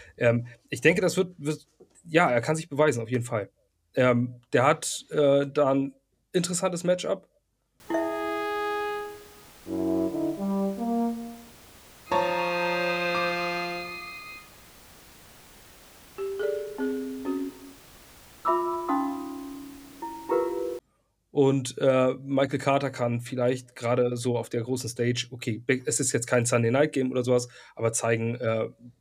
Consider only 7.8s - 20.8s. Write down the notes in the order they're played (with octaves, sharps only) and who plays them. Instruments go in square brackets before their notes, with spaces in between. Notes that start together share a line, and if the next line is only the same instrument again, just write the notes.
[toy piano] E4 E5 [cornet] G#4
[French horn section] F#2 E4
D3 D#4 E4
G3
A#3
[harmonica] F3 [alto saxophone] C5 [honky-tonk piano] C#5 A5 A#5 [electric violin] D#6 C7
[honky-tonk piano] D6
[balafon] G4
G#4 A4 D5
C4 G#4
C#4 F#4
[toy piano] F4 E5 B5 D6 E6
C#4 D#4 F5 C6 D#6
E4
E4 F4 G4 A#4 B4 F5